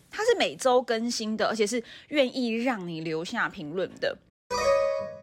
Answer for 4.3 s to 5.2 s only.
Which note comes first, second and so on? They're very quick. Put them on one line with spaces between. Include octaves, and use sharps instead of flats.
B4 D6 D#5 C#6 C#5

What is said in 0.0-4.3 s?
它是每周更新的，而且是愿意让你留下评论的，